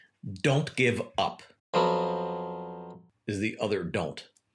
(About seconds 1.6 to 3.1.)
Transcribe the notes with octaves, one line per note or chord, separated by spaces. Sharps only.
F2 F3 F#3 B3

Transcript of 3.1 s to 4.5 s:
is the other don't.